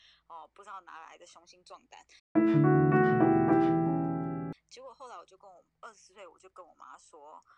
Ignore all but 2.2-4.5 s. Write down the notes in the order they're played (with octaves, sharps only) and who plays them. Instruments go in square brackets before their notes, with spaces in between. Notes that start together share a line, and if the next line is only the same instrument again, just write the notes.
[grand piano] A3 [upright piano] E4
[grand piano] D3
[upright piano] F#4
[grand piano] E2
[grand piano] A3 [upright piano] F#4
[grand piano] B2
[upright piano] E4 G4
[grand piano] E2
[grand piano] G3 [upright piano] E4 G4
[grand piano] E3
C#4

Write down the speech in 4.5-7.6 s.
结果后来我就跟我二十岁，我就跟我妈说。